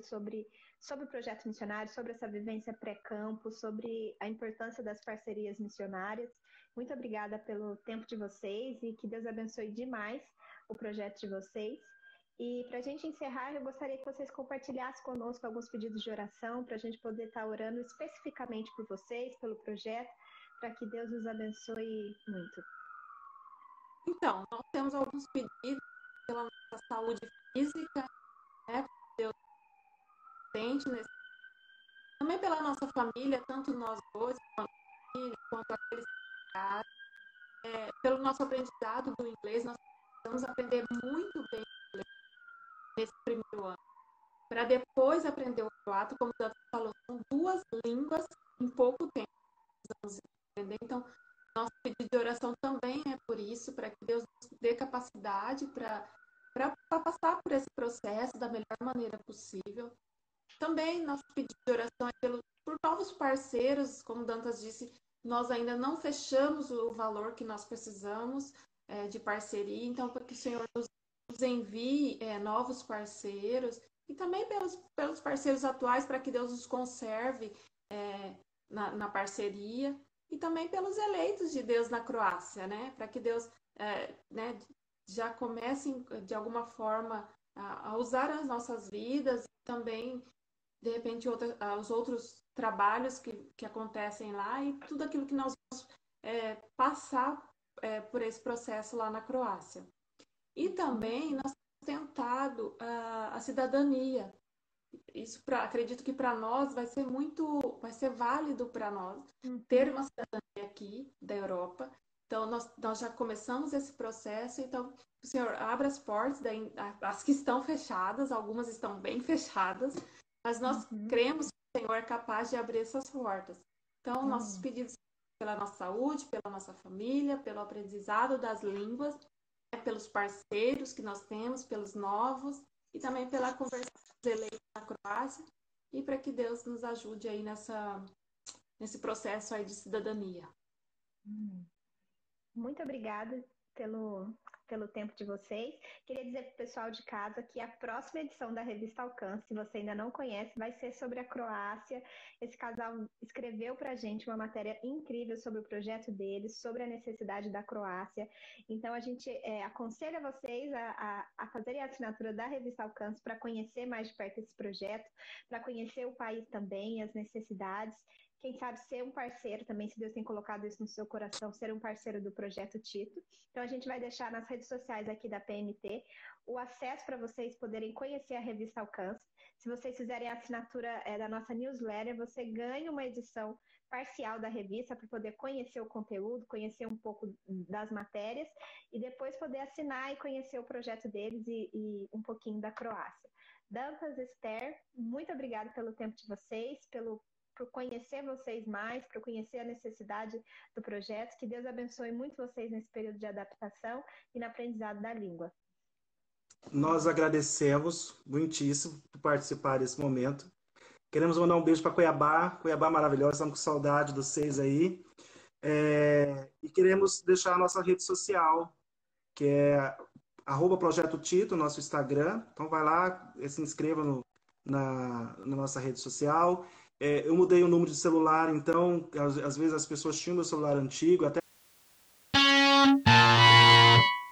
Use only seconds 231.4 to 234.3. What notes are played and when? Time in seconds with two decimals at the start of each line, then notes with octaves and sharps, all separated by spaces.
232.35 C#4
233.07 A#2 A5
233.38 B5 C#6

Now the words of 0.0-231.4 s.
sobre, sobre o projeto missionário, sobre essa vivência pré-campo, sobre a importância das parcerias missionárias. Muito obrigada pelo tempo de vocês e que Deus abençoe demais o projeto de vocês. E para a gente encerrar, eu gostaria que vocês compartilhassem conosco alguns pedidos de oração para a gente poder estar orando especificamente por vocês, pelo projeto, para que Deus os abençoe muito. Então, nós temos alguns pedidos pela nossa saúde física, né? Deus sente nesse... também pela nossa família, tanto nós dois, quanto, quanto aqueles que é, pelo nosso aprendizado do inglês, nós precisamos aprender muito bem inglês nesse primeiro ano. Para depois aprender o croata, como o Davi falou, são duas línguas em pouco tempo. Então, nosso pedido de oração também é por isso, para que Deus nos dê capacidade para passar por esse processo da melhor maneira possível. Também nosso pedido de oração é pelo, por novos parceiros, como Dantas disse, nós ainda não fechamos o valor que nós precisamos é, de parceria, então para que o Senhor nos, nos envie é, novos parceiros e também pelos, pelos parceiros atuais para que Deus os conserve é, na, na parceria e também pelos eleitos de Deus na Croácia, né? Para que Deus é, né, já comece, de alguma forma, a, a, usar as nossas vidas também, de repente, outra, os outros trabalhos que, que acontecem lá e tudo aquilo que nós vamos é, passar é, por esse processo lá na Croácia. E também nós temos tentado a, a cidadania. Isso pra, acredito que para nós vai ser muito, vai ser válido para nós uhum. ter uma cidadania aqui da Europa. Então, nós, nós já começamos esse processo, então, o Senhor abra as portas, daí, as que estão fechadas, algumas estão bem fechadas, mas nós uhum. cremos que o Senhor é capaz de abrir essas portas. Então, uhum. nossos pedidos pela nossa saúde, pela nossa família, pelo aprendizado das línguas, né, pelos parceiros que nós temos, pelos novos e também pela conversa eleita na Croácia e para que Deus nos ajude aí nessa nesse processo aí de cidadania. Hum. Muito obrigada pelo pelo tempo de vocês. Queria dizer para o pessoal de casa que a próxima edição da revista Alcance, se você ainda não conhece, vai ser sobre a Croácia. Esse casal escreveu para a gente uma matéria incrível sobre o projeto deles, sobre a necessidade da Croácia. Então, a gente é, aconselha vocês a, a, a fazerem a assinatura da revista Alcance para conhecer mais de perto esse projeto, para conhecer o país também, as necessidades quem sabe ser um parceiro também, se Deus tem colocado isso no seu coração, ser um parceiro do projeto Tito. Então a gente vai deixar nas redes sociais aqui da PMT o acesso para vocês poderem conhecer a revista Alcance. Se vocês fizerem a assinatura é, da nossa newsletter, você ganha uma edição parcial da revista para poder conhecer o conteúdo, conhecer um pouco das matérias e depois poder assinar e conhecer o projeto deles e, e um pouquinho da Croácia. Dantas, Esther, muito obrigada pelo tempo de vocês, pelo por conhecer vocês mais, para conhecer a necessidade do projeto. Que Deus abençoe muito vocês nesse período de adaptação e no aprendizado da língua. Nós agradecemos muitíssimo por participar desse momento. Queremos mandar um beijo para Cuiabá, Cuiabá maravilhosa, estamos com saudade de vocês aí. É, e queremos deixar a nossa rede social, que é arroba Projeto Tito, nosso Instagram. Então vai lá, se inscreva no, na, na nossa rede social. É, eu mudei o número de celular, então, às, às, vezes as pessoas tinham meu celular antigo, até